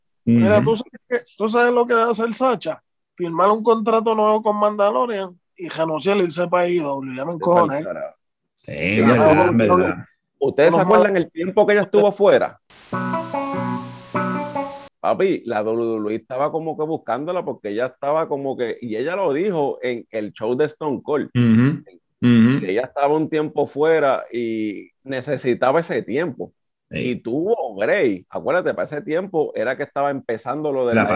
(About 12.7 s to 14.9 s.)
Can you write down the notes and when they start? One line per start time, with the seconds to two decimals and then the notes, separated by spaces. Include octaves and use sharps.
12.93 B2 F#3
13.13 E4
13.34 C#4
13.54 B2 F#3
14.14 B2 F#3 D4
14.35 D4
14.55 C#4